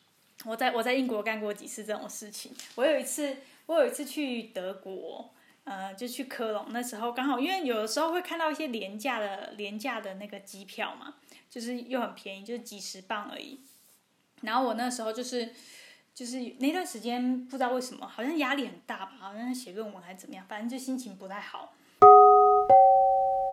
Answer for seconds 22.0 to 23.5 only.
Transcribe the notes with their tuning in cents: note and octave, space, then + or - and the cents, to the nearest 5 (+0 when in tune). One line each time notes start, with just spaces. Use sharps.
G#4 -10 F#5 +0 D#6 +10
C#5 -15 G5 -35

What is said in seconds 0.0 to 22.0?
我在我在英国干过几次这种事情。我有一次我有一次去德国，呃，就去科隆，那时候刚好因为有的时候会看到一些廉价的廉价的那个机票嘛。就是又很便宜，就是几十镑而已。然后我那时候就是，就是那段时间不知道为什么，好像压力很大吧，好像写论文还是怎么样，反正就心情不太好。